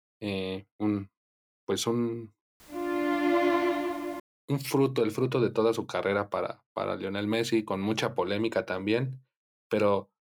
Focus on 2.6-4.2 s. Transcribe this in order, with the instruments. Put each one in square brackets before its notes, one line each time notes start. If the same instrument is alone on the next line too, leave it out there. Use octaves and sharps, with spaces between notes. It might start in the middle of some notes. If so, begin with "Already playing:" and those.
[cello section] D4 F4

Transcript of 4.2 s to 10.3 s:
un fruto, el fruto de toda su carrera para, para Lionel Messi, con mucha polémica también, pero